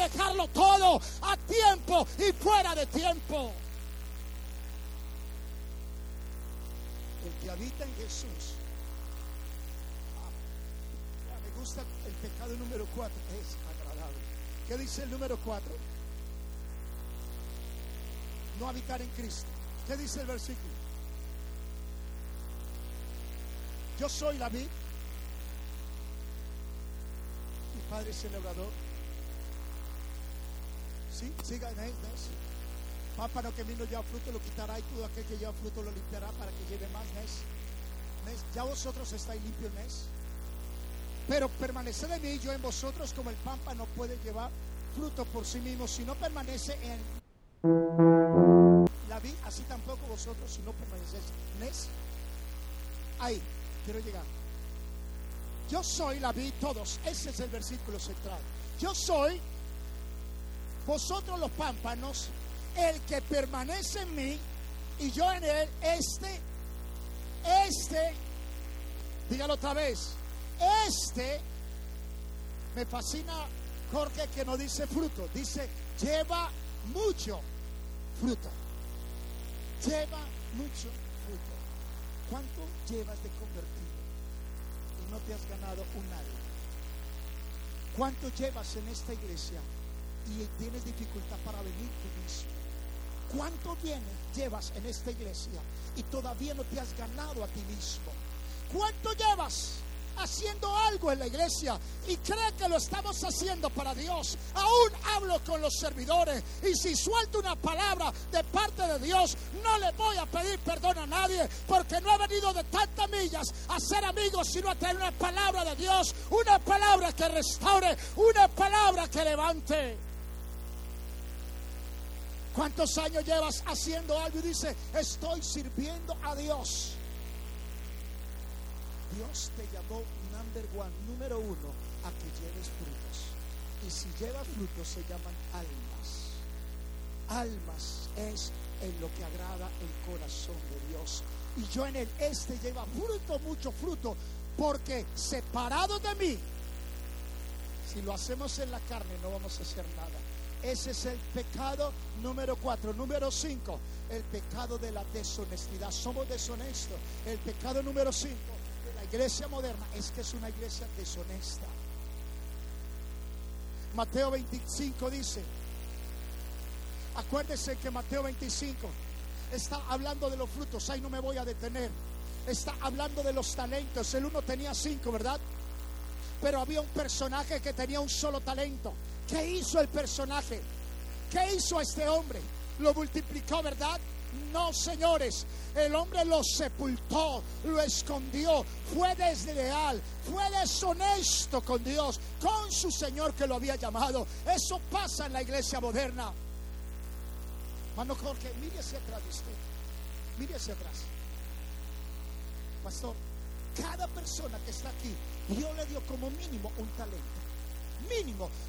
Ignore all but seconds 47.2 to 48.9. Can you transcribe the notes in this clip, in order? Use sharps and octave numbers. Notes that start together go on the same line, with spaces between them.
E3
E3
F2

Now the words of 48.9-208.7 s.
la vida, así tampoco vosotros si no permanecéis. ¿Nes? Ahí, quiero llegar. Yo soy la vid, todos. Ese es el versículo central. Yo soy, vosotros los pámpanos, el que permanece en mí y yo en él, este, este, dígalo otra vez, este, me fascina Jorge que no dice fruto, dice lleva mucho fruto. Lleva mucho fruto. ¿Cuánto llevas de convertido y no te has ganado un alma? ¿Cuánto llevas en esta iglesia y tienes dificultad para venir tú mismo? ¿Cuánto llevas en esta iglesia y todavía no te has ganado a ti mismo? ¿Cuánto llevas haciendo algo en la iglesia y cree que lo estamos haciendo para Dios? Aún hablo con los servidores y si suelto una palabra de parte de Dios, no le voy a pedir perdón a nadie porque no he venido de tantas millas a ser amigos, sino a tener una palabra de Dios, una palabra que restaure, una palabra que levante. ¿Cuántos años llevas haciendo algo y dice, estoy sirviendo a Dios? Dios te llamó number one, número uno, a que lleves frutos. Y si llevas frutos se llaman almas. Almas es en lo que agrada el corazón de Dios. Y yo en el este lleva fruto, mucho fruto, porque separado de mí, si lo hacemos en la carne no vamos a hacer nada. Ese es el pecado número cuatro. Número cinco, el pecado de la deshonestidad. Somos deshonestos. El pecado número cinco iglesia moderna es que es una iglesia deshonesta. Mateo 25 dice, acuérdense que Mateo 25 está hablando de los frutos, ahí no me voy a detener. Está hablando de los talentos. El uno tenía cinco, ¿verdad? Pero había un personaje que tenía un solo talento. ¿Qué hizo el personaje? ¿Qué hizo este hombre? ¿Lo multiplicó, verdad? No, señores. El hombre lo sepultó, lo escondió, fue desleal, fue deshonesto con Dios, con su Señor que lo había llamado. Eso pasa en la iglesia moderna. Mano Jorge, mire hacia atrás de usted. Mire hacia atrás. Pastor, cada persona que está aquí, Dios le dio como mínimo un talento. Mínimo.